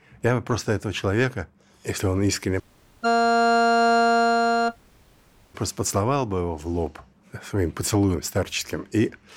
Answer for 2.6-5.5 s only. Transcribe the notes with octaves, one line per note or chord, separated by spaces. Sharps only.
A#3 F6